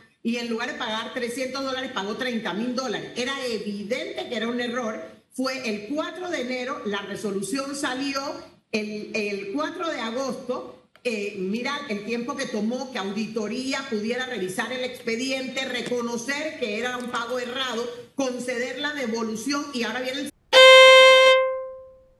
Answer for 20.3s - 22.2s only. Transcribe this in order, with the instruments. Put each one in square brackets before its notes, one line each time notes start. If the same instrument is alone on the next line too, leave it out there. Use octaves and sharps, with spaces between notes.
[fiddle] C5